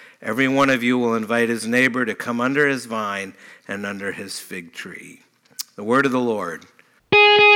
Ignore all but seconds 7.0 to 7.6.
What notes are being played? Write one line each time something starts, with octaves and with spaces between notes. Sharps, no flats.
G#4
G#4